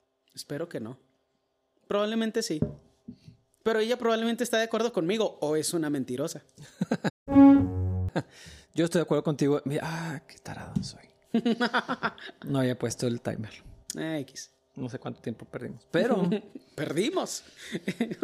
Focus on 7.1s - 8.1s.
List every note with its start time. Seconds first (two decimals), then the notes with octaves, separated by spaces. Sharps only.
7.30 C#4
7.61 F#2